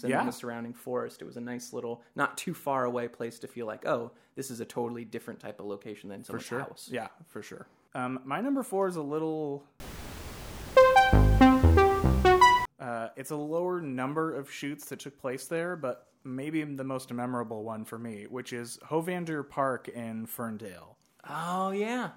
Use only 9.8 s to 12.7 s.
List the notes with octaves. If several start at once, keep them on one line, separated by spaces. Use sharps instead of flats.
C5
G5
G#1
C4
E2
G4
C2
F#4
B5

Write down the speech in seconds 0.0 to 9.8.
And Yeah. then the surrounding forest. It was a nice little, not too far away place to feel like, oh, this is a totally different type of location than someone's house. Yeah, for sure. Um, my number four is a little.